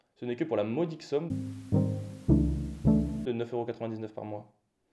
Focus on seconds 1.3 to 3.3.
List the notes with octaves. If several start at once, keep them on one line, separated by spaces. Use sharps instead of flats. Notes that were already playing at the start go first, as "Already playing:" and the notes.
Already playing: G#2 D#3 G3 C4
G#2 D#3 G3 C4
C#2 C#3 E3 A3 D4
C#2 C#3 E3 A3 D4